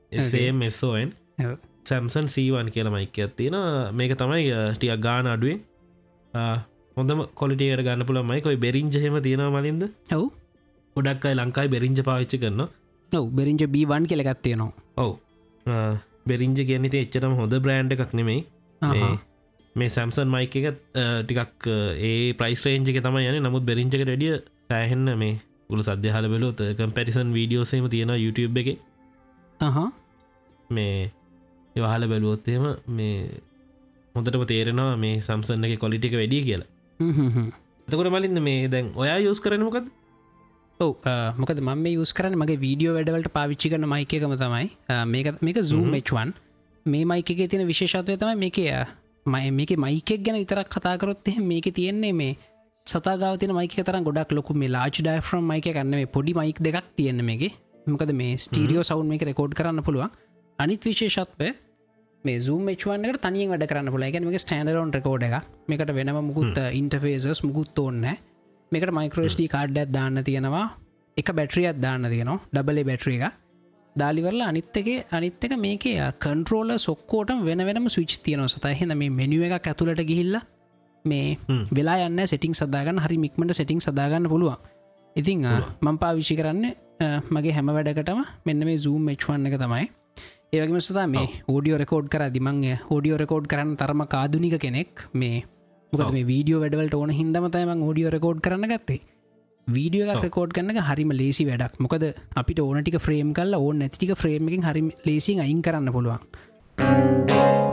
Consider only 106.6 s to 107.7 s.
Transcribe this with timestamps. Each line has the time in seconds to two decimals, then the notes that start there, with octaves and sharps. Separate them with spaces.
106.78 G2 C3 C#4
107.28 C#3 G#3 B3 C#4 C5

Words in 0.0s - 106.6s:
එසේමස්ෝන් ඔව්. සැම්සන් සීවන් කියලා මයිකයක් තියෙන මේක තමයි ටියක් ගාන අඩුවෙන්. හොඳම කොලිටියට ගන්න පුළ මයිකොයි බෙරිංජහෙම තියෙන මලින්ද? ඔව්. ගොඩක් අයි ලංකායි බෙරිංජ පාවිච්චි කරන්න ඔව් බෙරින්ජ බීවන් කෙලගත්තියනවා ඔවු. බෙරිංජ කියනති එච්චටම හොඳ බ්‍රෑන්් එකක් නෙමෙයි. මේ සැම්සන් මයික එක ටිකක් ඒ ප්‍රයිස් රේන්ජ එක තම යන නමුත් බෙරිංචක ඩිය සෑහෙන්න මේ ගුල සද්‍යහල බලොත් කම්පැටිසන් වීඩියෝසේම තියෙන YouTube එක. හා මේ එවහල බැලුවොත්තේම මේ හොඳටම තේරෙනවා මේ සම්සන්න එක කොලිටික වැඩිය කියලා. එතකොට මලින්ද මේ දැන් ඔයා යුස් කරනමකද ඔව මොකද ම යස් කරන මගේ වීඩියෝ වැඩවලට පාවිච්චි කරන මයිකකම තමයි. මේක එච්වන් මේ මයික එක තියෙන විශේෂත්වය තමයි මේක මයි මේක මයිකෙක් ගැන විතරක් කතාකරොත් එහ මේක තියෙන්නේ මේ සතාගාවතින මයික තරම් ගොඩක් ලොකු මේ ලාච් ඩයිෆ්‍රම් මයික කන්න මේ පොඩි මයික් දෙකක් තියෙන මේගේ මොකද මේ ස්ටීරියෝ සවුන් මේක රෙකෝඩ් කරන්න පුළුවන්. අනිත් විශේෂත්වය මේ zoom එච්වන්නට තනිය වැඩ කරන්න පුල ගැන මේ ස්ටන්ඩරෝන් රකෝඩ එක මේකට වෙනම මුකුත් ඉන්ටෆේසස් මුකුත් ඕන්න මේකට මයිකරෝස්ඩි කාඩ්ඩත් දාන්න තියෙනවා. එක බැට්‍රියත් දාන්න තියෙනවා. ඩබලේ බැට්‍රිය එක දාලිවරල අනිත්තගේ අනිත්තක මේක කන්ට්‍රෝල සොක්කෝට වෙන වෙනම ස්විච් තියන සතහෙන මේ මෙනිුව එක ඇතුළට ගිහිල්ල මේ. වෙලා යන්න සෙටිං සදාගන්න හරි මික්මට සෙටිං සදාගන්න පුළුවන්. ඉතිං මං පාවිෂි කරන්න අ, මගේ හැම වැඩකටම මෙන්න මේ zoom එච්වන්න එක තමයි ඒවගේම සතා මේ ෝඩියෝ රෙකෝඩ් කර දිමන්ගේ ෝඩියෝ රෙකෝඩ් කරන්න තරම කාදුනික කෙනෙක්. මේ මොකද මේ වීඩියෝ වැඩවලට ඕන හිදමතයම ෝඩියෝ රෙකෝඩ් කරන්න ගත්තේ. වීඩියෝ එක රෙකෝඩ් කරන්න හරිම ලේසි වැඩක්. මොකද අපිට ඕනටික ෆ්‍රේම් කල්ල ඕන නැතික ෆ්‍රේම්කින් හරි ලේසින් අයින් කරන්න පුළුවන්.